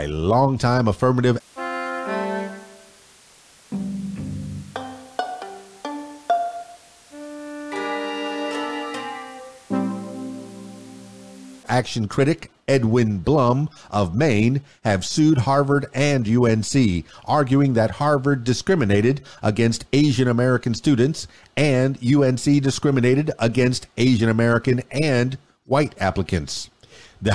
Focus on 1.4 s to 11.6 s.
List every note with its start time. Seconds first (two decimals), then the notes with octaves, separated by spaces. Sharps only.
1.57 C4 F4
2.06 G3 A3
3.72 D1 F3 G3 B3
4.16 F#1 D2 G2 C4
4.76 C4
5.19 F#5
5.42 G3
5.85 D4
6.30 F5
7.12 D4
7.72 G3 G#3 A#4 G#5 D6 B6
8.51 B3 E4 A4
8.94 C4
9.70 A2 G3 C4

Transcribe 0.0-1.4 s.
longtime affirmative